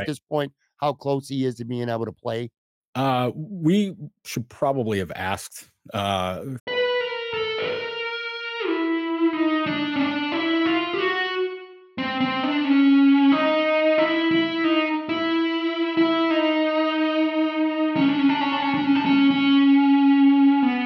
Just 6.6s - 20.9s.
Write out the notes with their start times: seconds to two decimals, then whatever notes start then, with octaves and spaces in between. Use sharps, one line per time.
6.68 B4
7.01 A#4
7.34 A4
7.58 B4
7.67 A#4
8.66 E4
9.33 D#4
9.66 D4
9.96 C#4
9.99 D4
10.32 E4
10.65 F4
10.93 G4
10.99 F#4
11.98 C4
12.21 C4
12.43 D4
12.65 C#4
13.32 D#4
13.98 E4
14.31 E4
14.64 D#4
15.09 E4
15.97 E4
16.30 D#4
17.96 C#4
18.08 D4
18.19 C#4
18.29 D4
18.41 C#4
18.52 D4
18.62 C#4
18.74 D4
18.84 C#4
18.95 D4
19.06 C#4
19.30 C#4
20.63 B3